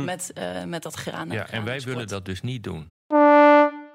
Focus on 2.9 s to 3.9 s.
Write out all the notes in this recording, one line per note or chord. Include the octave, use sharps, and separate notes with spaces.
D4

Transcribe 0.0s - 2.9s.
Met, uh, met dat graan. Ja, en wij willen dat dus niet doen.